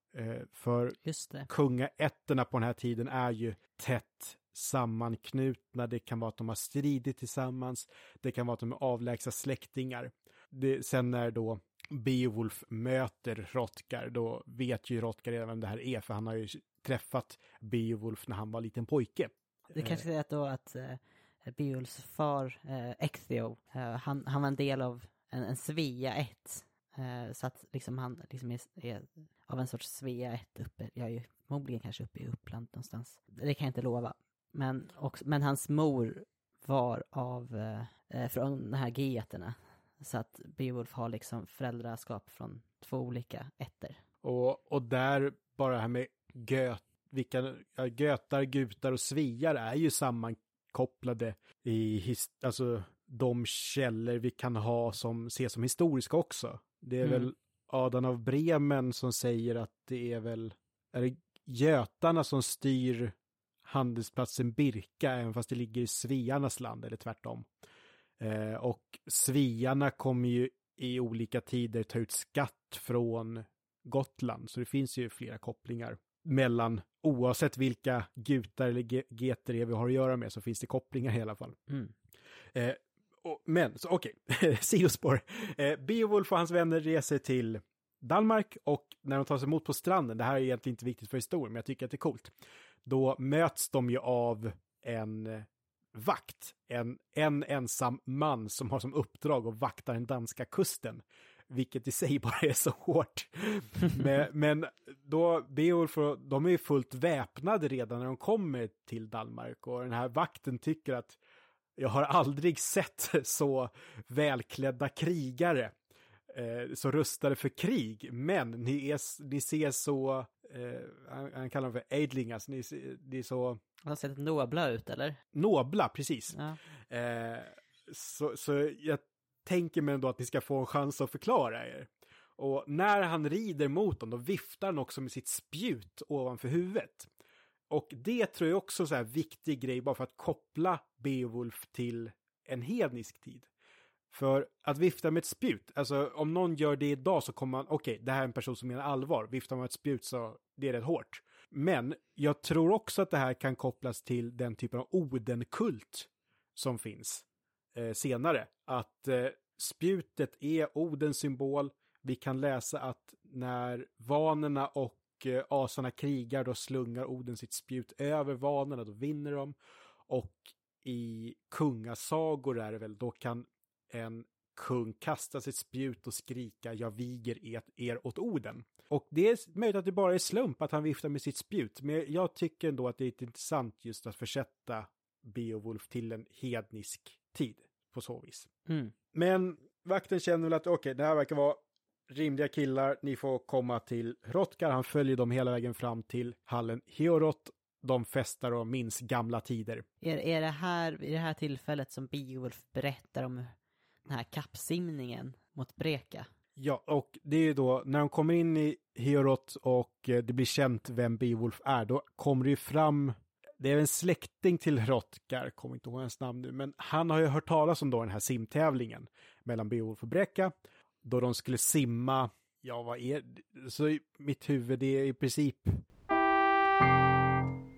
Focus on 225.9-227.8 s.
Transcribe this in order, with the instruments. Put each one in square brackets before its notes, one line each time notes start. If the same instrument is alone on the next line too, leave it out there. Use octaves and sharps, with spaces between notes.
[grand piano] E4 [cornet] G4
[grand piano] F1 D6 C7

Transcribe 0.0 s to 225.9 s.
Eh, för kungaätterna på den här tiden är ju tätt sammanknutna. Det kan vara att de har stridit tillsammans. Det kan vara att de är avlägsna släktingar. Det, sen när då Beowulf möter Hrothgar, då vet ju Hrothgar redan vem det här är, för han har ju träffat Beowulf när han var liten pojke. Det kanske är att då att eh, Beowulfs far, eh, Ecthio, eh, han, han var en del av en, en Svea 1. Eh, så att liksom han liksom är, är av en sorts Svea 1 uppe, jag är ju förmodligen kanske uppe i Uppland någonstans. Det kan jag inte lova. Men, också, men hans mor var av, eh, eh, från de här geterna. Så att Beowulf har liksom föräldraskap från två olika ätter. Och, och där, bara det här med göt, vilka, ja, götar, gutar och sviar är ju sammankopplade i his, alltså, de källor vi kan ha som ses som historiska också. Det är Mm. väl Adam av Bremen som säger att det är väl, är det götarna som styr handelsplatsen Birka, även fast det ligger i Svearnas land, eller tvärtom. Eh, och Sviarna kommer ju i olika tider ta ut skatt från Gotland, så det finns ju flera kopplingar mellan, oavsett vilka gutar eller ge- geter vi har att göra med, så finns det kopplingar i alla fall. Mm. Eh, och, men, så okej, sidospår. Eh, Beowulf och hans vänner reser till Danmark och när de tas emot på stranden, det här är egentligen inte viktigt för historien, men jag tycker att det är coolt, då möts de ju av en eh, vakt, en, en ensam man som har som uppdrag att vakta den danska kusten. Vilket i sig bara är så hårt. men, men då, Beowulf, de är ju fullt väpnade redan när de kommer till Danmark och den här vakten tycker att jag har aldrig sett så välklädda krigare, eh, så rustade för krig, men ni, är, ni ser så, eh, han, han kallar dem för aidlingas, ni, ser- ni är så De sett nobla ut eller? nobla, precis. Ja. Eh, så, så jag tänker mig ändå att ni ska få en chans att förklara er. Och när han rider mot dem, då viftar han också med sitt spjut ovanför huvudet. Och det tror jag också är en viktig grej bara för att koppla Beowulf till en hednisk tid. För att vifta med ett spjut, alltså om någon gör det idag så kommer man, okej, det här är en person som menar allvar, viftar man med ett spjut så det är rätt hårt. Men jag tror också att det här kan kopplas till den typen av Odenkult som finns eh, senare. Att eh, spjutet är Odens symbol. Vi kan läsa att när vanerna och eh, asarna krigar då slungar Oden sitt spjut över vanerna, då vinner de. Och i kungasagor är det väl, då kan en kung kasta sitt spjut och skrika jag viger er, er åt Oden. Och det är möjligt att det bara är slump att han viftar med sitt spjut, men jag tycker ändå att det är intressant just att försätta Beowulf till en hednisk tid på så vis. Mm. Men vakten känner väl att okej, okay, det här verkar vara rimliga killar, ni får komma till Hrotkar. Han följer dem hela vägen fram till hallen Heorot. De festar och minns gamla tider. Är, är det här, i det här tillfället som Beowulf berättar om den här kappsimningen mot Breka? Ja, och det är ju då när de kommer in i Heorot och eh, det blir känt vem Beowulf är, då kommer det ju fram det är en släkting till Hrotkar, kommer inte ihåg hans namn nu, men han har ju hört talas om då den här simtävlingen mellan Beowulf och Brecka, då de skulle simma, ja vad är det, så i mitt huvud, det är i princip